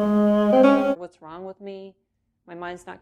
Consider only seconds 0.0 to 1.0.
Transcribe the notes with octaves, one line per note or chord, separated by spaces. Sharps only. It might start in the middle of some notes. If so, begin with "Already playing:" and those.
Already playing: G#3
C4
C#4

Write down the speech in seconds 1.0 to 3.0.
What's wrong with me? My mind's not